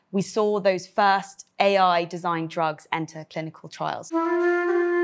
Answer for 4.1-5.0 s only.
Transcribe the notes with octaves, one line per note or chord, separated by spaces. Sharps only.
E4
F4
F4
G4
F4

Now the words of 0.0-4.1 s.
we saw those first AI designed drugs enter clinical trials.